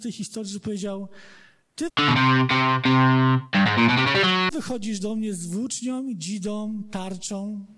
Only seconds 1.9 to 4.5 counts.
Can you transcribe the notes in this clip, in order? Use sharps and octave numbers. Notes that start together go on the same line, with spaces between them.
D3
B2
C3
C3
C3
G2
G#2
A#2
B2
C3
C#3
G3
F#3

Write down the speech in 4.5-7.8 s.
wychodzisz do mnie z włócznią, dzidą, tarczą,